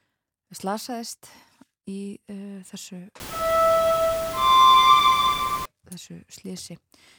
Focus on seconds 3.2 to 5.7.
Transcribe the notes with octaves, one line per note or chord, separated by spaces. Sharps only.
E5
C6 D6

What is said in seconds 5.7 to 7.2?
þessu slisi